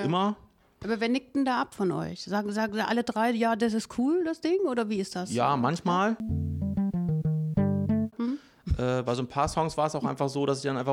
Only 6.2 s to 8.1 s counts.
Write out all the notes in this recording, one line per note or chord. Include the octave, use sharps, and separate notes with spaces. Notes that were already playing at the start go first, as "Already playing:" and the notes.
Already playing: A3
F2 D3
G3
G3
F3
D#3
D#3
G2 D3 G3
A3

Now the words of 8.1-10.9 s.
Hm? Äh, bei so ein paar Songs war es auch einfach so, dass ich dann einfach